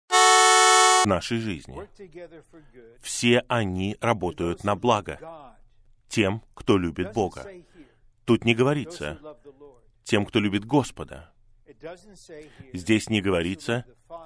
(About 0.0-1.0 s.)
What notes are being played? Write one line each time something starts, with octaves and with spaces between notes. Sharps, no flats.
F#4 A4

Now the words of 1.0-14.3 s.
нашей жизни, все они работают на благо тем, кто любит Бога. Тут не говорится тем, кто любит Господа. Здесь не говорится